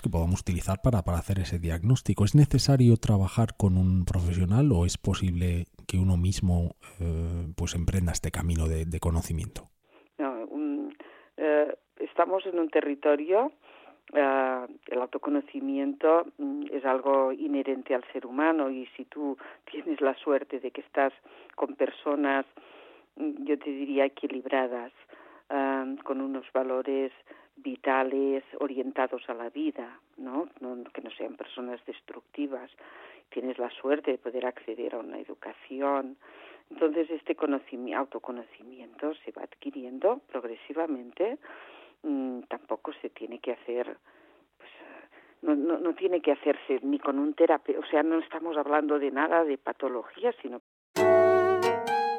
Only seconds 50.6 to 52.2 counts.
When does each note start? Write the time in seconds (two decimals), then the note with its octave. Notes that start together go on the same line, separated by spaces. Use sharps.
50.96 G#2 A3 F#4 E5
51.62 A#3 B3 A#4
51.87 G5 G#5